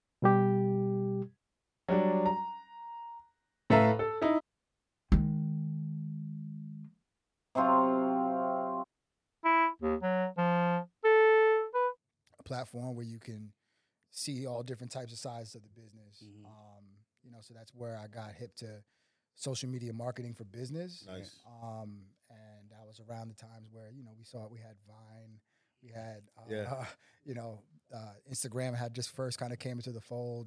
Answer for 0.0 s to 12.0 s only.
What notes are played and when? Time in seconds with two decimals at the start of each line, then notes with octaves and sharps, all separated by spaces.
0.22 B2 G3 G4
1.88 F#3 G3 D4
2.26 A#5
3.70 A2 A4 B4 E5 F5 A#5
3.99 A4
4.21 D#4 E4
5.12 D#3 G#3
7.55 C3 F#3 C4 F4
9.44 E4
9.82 D#2
10.02 F#3
10.37 F3
11.04 A4
11.74 B4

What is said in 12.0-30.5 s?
a platform where you can see all different types of sides of the business. Um, you know, so that's where I got hip to social media marketing for business. Nice. Um, and that was around the times where you know we saw we had Vine, we had uh, Yeah. you know uh, Instagram had just first kind of came into the fold.